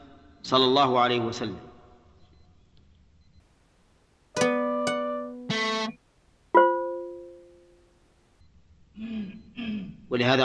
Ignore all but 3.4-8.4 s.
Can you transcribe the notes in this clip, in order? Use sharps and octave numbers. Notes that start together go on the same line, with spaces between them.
B3 B4 D5
F#5
A3
F4 C5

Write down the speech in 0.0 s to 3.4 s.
صلى الله عليه وسلم.